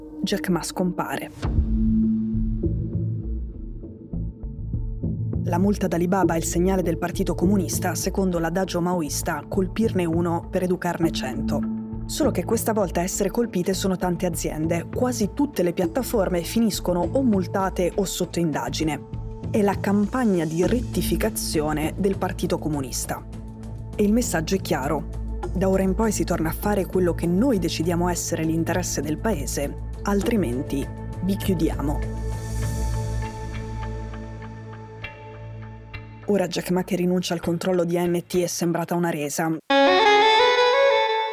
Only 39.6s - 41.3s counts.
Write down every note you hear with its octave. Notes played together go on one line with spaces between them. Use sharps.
C#4
F#4
A4
G#4
A4
B4
B4
C#5
A4
A4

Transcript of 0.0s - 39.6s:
Jack Ma scompare. La multa d'Alibaba è il segnale del Partito Comunista, secondo l'adagio maoista, colpirne uno per educarne cento. Solo che questa volta a essere colpite sono tante aziende, quasi tutte le piattaforme finiscono o multate o sotto indagine. È la campagna di rettificazione del Partito Comunista. E il messaggio è chiaro, da ora in poi si torna a fare quello che noi decidiamo essere l'interesse del paese, altrimenti vi chiudiamo. Ora Jack Ma che rinuncia al controllo di ANT è sembrata una resa.